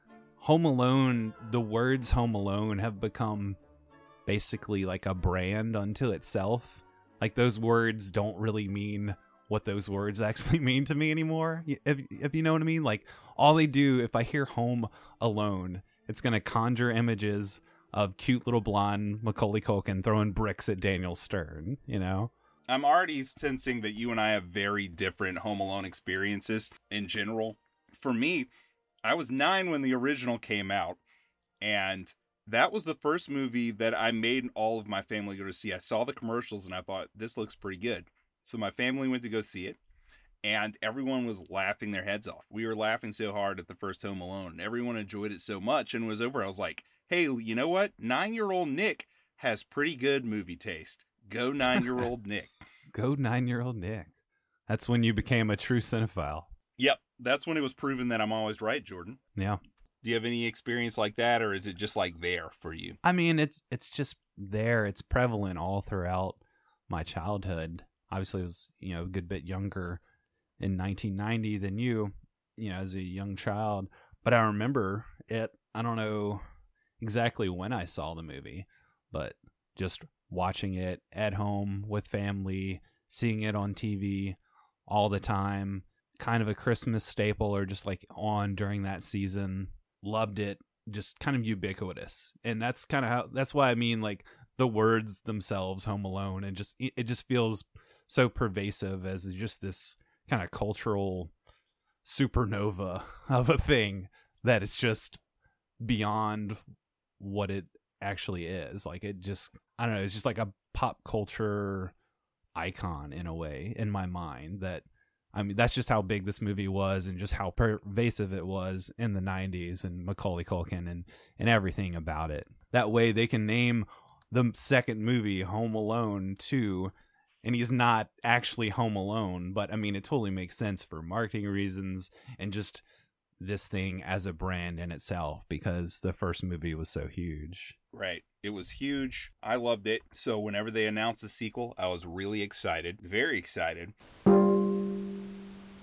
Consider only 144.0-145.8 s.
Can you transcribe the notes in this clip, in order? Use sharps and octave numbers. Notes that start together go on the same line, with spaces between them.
G3 F4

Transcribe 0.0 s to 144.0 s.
Home Alone, the words Home Alone have become basically like a brand unto itself. Like, those words don't really mean what those words actually mean to me anymore. If, if you know what I mean, like all they do, if I hear home alone, it's going to conjure images of cute little blonde Macaulay Culkin throwing bricks at Daniel Stern, you know? I'm already sensing that you and I have very different Home Alone experiences in general. For me, I was nine when the original came out, and that was the first movie that I made all of my family go to see. I saw the commercials and I thought, this looks pretty good. So my family went to go see it, and everyone was laughing their heads off. We were laughing so hard at the first Home Alone, and everyone enjoyed it so much. And was over. I was like, hey, you know what? Nine year old Nick has pretty good movie taste. Go nine year old Nick. Go nine year old Nick. That's when you became a true cinephile. Yep. That's when it was proven that I'm always right, Jordan. Yeah. Do you have any experience like that, or is it just like there for you? I mean, it's it's just there. It's prevalent all throughout my childhood obviously was you know a good bit younger in 1990 than you you know as a young child. But i remember it i don't know exactly when i saw the movie but just watching it at home with family seeing it on tv all the time kind of a christmas staple or just like on during that season. Loved it. Just kind of ubiquitous. And that's kind of how that's why i mean like the words themselves home alone and just it just feels so pervasive as just this kind of cultural supernova of a thing that it's just beyond what it actually is. Like it just I don't know, it's just like a pop culture icon in a way in my mind that I mean that's just how big this movie was and just how pervasive it was in the 90s and Macaulay Culkin and and everything about it. That way they can name the second movie Home Alone 2 and he's not actually home alone but i mean it totally makes sense for marketing reasons and just this thing as a brand in itself because the first movie was so huge. Right. It was huge. I loved it. So whenever they announced the sequel i was really excited very excited.